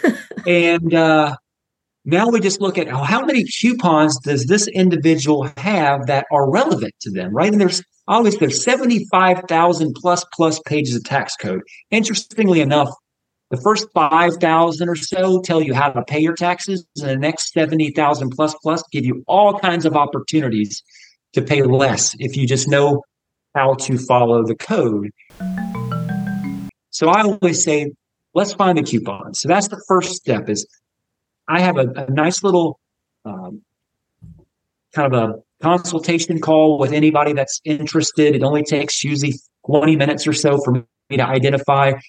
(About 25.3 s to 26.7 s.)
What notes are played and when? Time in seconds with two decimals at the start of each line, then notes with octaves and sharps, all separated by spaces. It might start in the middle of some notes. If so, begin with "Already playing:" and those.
25.40 F#3
25.58 A3
25.75 B2
25.92 E3
26.09 G3
26.27 G3
26.44 C#4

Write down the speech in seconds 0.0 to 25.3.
and uh, now we just look at how many coupons does this individual have that are relevant to them, right? And there's always there's 75,000 plus plus pages of tax code. Interestingly enough, the first 5,000 or so tell you how to pay your taxes, and the next 70,000 plus plus give you all kinds of opportunities to pay less if you just know how to follow the code.